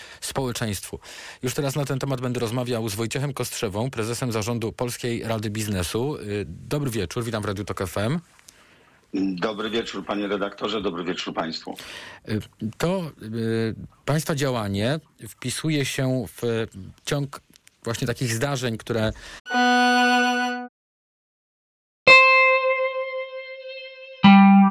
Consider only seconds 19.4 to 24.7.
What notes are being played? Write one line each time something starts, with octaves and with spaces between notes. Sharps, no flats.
B3 F#6
C5
G3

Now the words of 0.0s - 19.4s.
społeczeństwu. Już teraz na ten temat będę rozmawiał z Wojciechem Kostrzewą, prezesem zarządu Polskiej Rady Biznesu. Y, dobry wieczór, witam w Radiu TOK FM. Dobry wieczór, panie redaktorze, dobry wieczór państwu. Y, to y, państwa działanie wpisuje się w ciąg właśnie takich zdarzeń, które